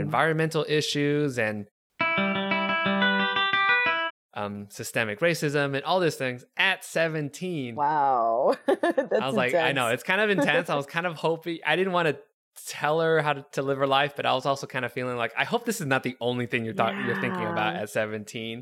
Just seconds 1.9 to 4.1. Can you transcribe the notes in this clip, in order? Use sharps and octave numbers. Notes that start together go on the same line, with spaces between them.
E4
G3
G3
E4
E4
G3
B4
G4
G4
G4
B4
E4